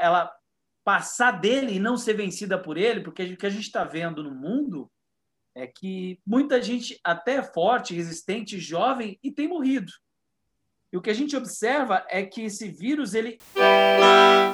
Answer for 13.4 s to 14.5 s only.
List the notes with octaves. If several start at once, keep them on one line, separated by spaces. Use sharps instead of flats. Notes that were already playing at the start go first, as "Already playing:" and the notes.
G3 B3 E4 G4
G3 B3 E4 G4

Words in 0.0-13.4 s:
ela passar dele e não ser vencida por ele, porque o que a gente está vendo no mundo é que muita gente até forte, resistente, jovem e tem morrido. E o que a gente observa é que esse vírus ele